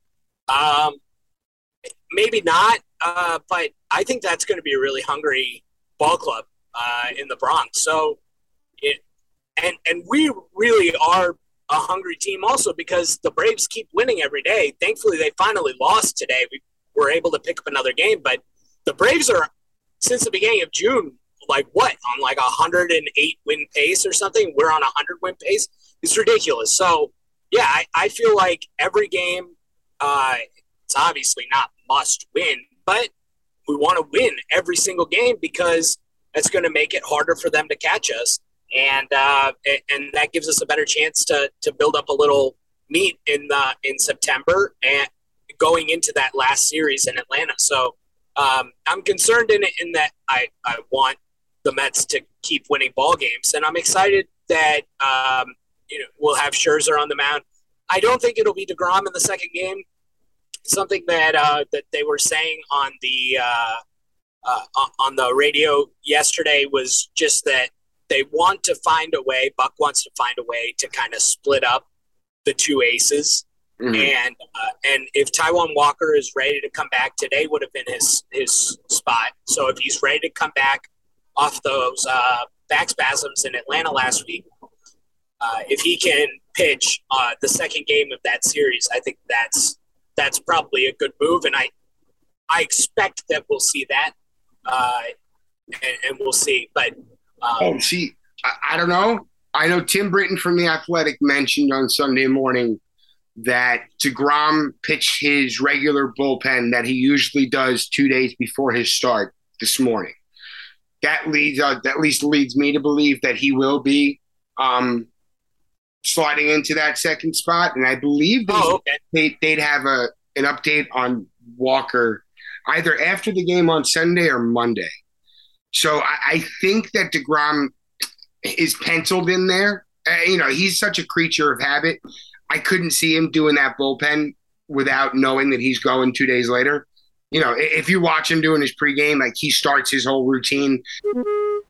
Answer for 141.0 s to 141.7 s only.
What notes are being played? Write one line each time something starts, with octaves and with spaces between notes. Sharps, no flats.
G#4
B3
G#4